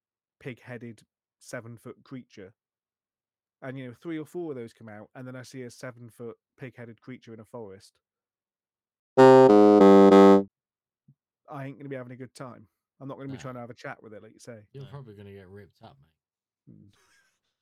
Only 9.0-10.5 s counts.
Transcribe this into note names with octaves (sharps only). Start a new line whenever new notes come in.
C3
G#2
G2
G2